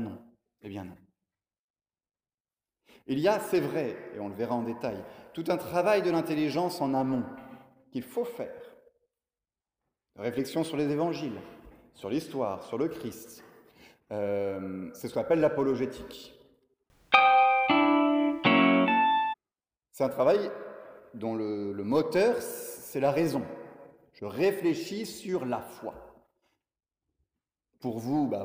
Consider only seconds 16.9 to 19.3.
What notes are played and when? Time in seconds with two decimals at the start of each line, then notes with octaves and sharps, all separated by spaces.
17.14 C5 G5 D#6
17.70 D4 E4
18.45 F#3 A#3 C#4 E4
18.88 A5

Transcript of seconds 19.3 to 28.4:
C'est un travail dont le, moteur, c'est la raison. Je réfléchis sur la foi. Pour vous, bah,